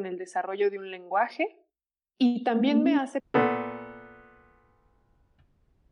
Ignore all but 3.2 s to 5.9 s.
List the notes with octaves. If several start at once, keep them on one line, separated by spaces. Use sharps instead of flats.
A#2 B3 A4